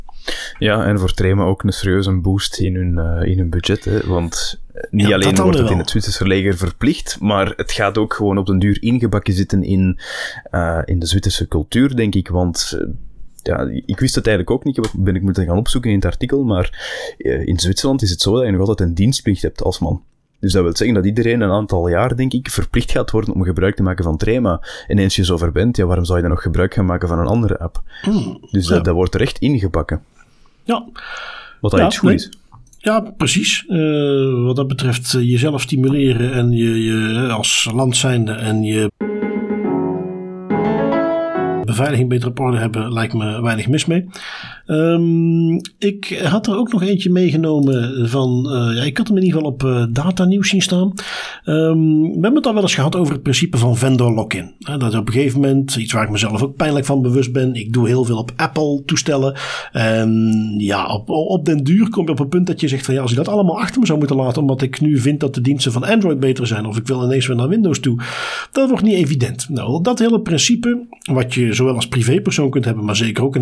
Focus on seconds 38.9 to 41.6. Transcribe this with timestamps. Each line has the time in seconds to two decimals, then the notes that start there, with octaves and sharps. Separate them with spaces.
39.01 G#3
39.22 G#3
39.36 G#3
39.50 G#3
39.64 F#2 C#3 E3 F#3
40.50 D2 C#3 E3 G#3
40.65 A3
40.78 C#4
40.92 E4
41.35 F#2 C#3 E3 F#4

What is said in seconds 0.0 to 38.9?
Ja, en voor Trema ook een serieuze boost in hun, uh, in hun budget. Hè? Want eh, niet alleen wordt het in het Zwitserse leger verplicht, maar het gaat ook gewoon op den duur ingebakken zitten in, uh, in de Zwitserse cultuur, denk ik. Want ja, ik wist het eigenlijk ook niet, ben ik moeten gaan opzoeken in het artikel, maar in Zwitserland is het zo dat je nog altijd een dienstplicht hebt als man. Dus dat wil zeggen dat iedereen een aantal jaar, denk ik, verplicht gaat worden om gebruik te maken van Trema. En eens je zover bent, ja, waarom zou je dan nog gebruik gaan maken van een andere app? Hmm, dus dat, dat, wordt er echt ingebakken. Ja. Wat dat ja, iets goed is. Ja, precies. Uh, wat dat betreft uh, jezelf stimuleren en je, je als land zijnde en je